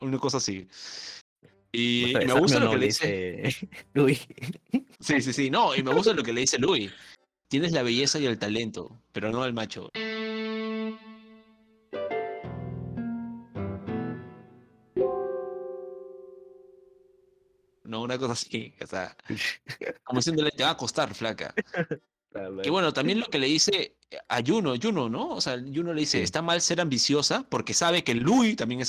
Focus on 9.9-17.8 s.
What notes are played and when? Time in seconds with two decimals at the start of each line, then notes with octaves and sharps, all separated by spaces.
9.96 A3
11.93 G4 B4 D5
12.11 G4 A4 F5
12.44 B1 E2
12.97 A#3
13.55 E2 G2 E3 G3
13.87 B2 E3 A3 B3
14.97 F#4 G4 C5